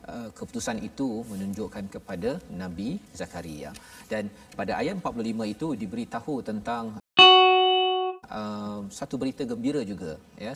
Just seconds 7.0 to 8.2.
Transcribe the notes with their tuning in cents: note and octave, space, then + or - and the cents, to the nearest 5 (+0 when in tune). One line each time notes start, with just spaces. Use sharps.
F#4 +5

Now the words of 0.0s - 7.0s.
keputusan itu menunjukkan kepada Nabi Zakaria. Dan pada ayat 45 itu diberitahu tentang